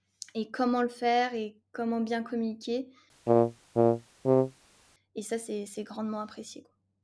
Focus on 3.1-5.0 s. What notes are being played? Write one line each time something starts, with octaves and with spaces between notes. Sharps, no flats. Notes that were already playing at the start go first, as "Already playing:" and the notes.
A#2
A#2
C3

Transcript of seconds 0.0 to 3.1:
et comment le faire et comment bien communiquer.